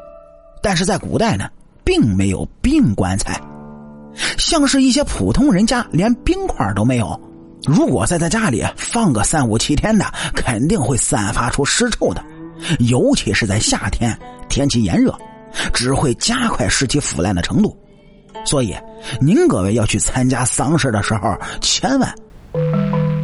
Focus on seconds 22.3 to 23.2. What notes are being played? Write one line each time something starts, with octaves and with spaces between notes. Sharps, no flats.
D#3
G3
D#3